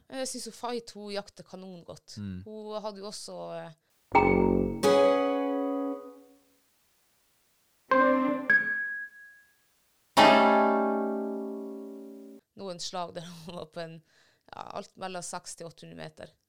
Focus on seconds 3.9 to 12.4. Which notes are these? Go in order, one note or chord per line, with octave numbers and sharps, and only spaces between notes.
F#1 G#4 G5 A#5
C#4 G#4 B4 F#5
C4 D4 C5
G#6
G3 A3 C#4 D#4 G#4 A4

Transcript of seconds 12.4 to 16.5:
noen slag der hun var på en ja, alt mellom 600 til 800 meter.